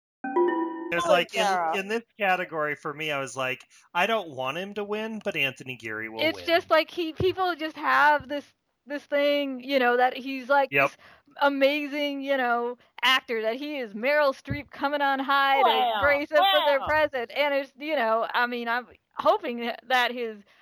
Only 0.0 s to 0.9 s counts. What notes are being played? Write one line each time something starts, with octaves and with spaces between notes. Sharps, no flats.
C#4
F4
E4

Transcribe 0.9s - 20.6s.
It was like in, in this category for me, I was like, I don't want him to win, but Anthony Geary will it's win. just like he people just have this this thing, you know, that he's like Yep. Amazing, you know, actor that he is Meryl Streep coming on high Wow, to grace him with their wow. present. And it's you know, I mean, I'm hoping that his